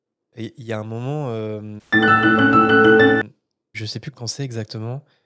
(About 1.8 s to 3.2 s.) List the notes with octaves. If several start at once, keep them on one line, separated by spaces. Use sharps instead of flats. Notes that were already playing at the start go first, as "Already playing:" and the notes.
A2 A6
F#6
A3 E6
A2 F#6
C#4 F#6
A2 E6
A3 F#6
A2 F#6
C#4 A6